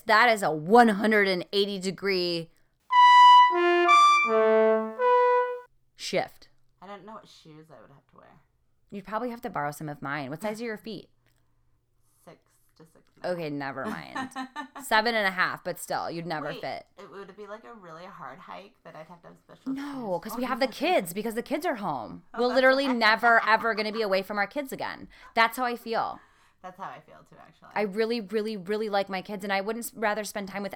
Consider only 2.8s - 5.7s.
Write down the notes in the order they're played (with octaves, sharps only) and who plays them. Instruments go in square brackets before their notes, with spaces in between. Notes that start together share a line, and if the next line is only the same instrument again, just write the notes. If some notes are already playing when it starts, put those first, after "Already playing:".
[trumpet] B5
F4
D6
A3
B4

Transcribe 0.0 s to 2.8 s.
That is a 180 degree